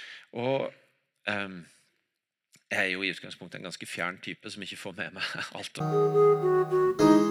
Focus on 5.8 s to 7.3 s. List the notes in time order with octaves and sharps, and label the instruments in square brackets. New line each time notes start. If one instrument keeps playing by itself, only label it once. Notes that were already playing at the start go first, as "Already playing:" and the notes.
Already playing: [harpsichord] D#3 F#3
[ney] G#4
G#4
F#4
F#4
[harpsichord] E3 G#3 [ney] D#4